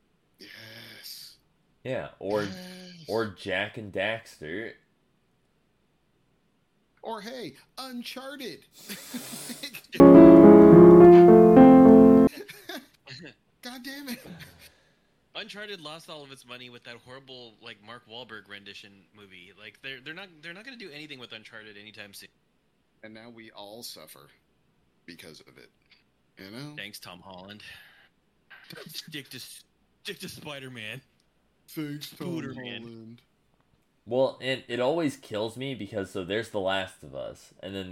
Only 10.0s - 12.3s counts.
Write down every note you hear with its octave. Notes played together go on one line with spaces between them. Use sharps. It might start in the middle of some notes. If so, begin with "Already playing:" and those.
Already playing: F3 G#3 C#4
E4
G#3
F3
F4
A3
C4
A3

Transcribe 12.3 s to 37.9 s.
God damn it. Uncharted lost all of its money with that horrible like Mark Wahlberg rendition movie. Like they're they're not they're not going to do anything with Uncharted anytime soon. And now we all suffer because of it. You know? Thanks, Tom Holland. Stick to stick to Spider Man. Thanks, Tom Booter, man. Holland. Well, and it always kills me because so there's The Last of Us, and then